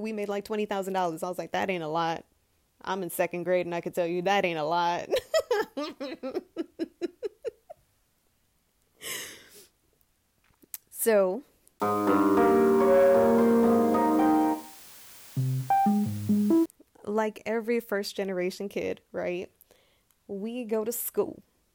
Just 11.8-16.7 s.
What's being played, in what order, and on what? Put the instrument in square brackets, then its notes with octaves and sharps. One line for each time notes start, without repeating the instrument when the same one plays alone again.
[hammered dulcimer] G#2
G2
A#3
C#5
A#2
C5
G#2
D#4
G5
[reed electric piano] C3
G5
G#3
G#2
G#3
E4